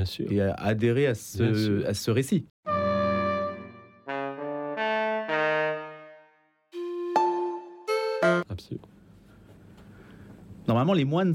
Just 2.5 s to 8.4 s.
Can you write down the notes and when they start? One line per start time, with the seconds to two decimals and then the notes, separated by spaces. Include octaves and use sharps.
2.68 F#2 A#2 G3 D5
4.07 C#3
4.38 D3
4.77 A3
5.29 D#3
6.73 F4
7.16 A5
7.88 A4 C5
8.23 F3 E5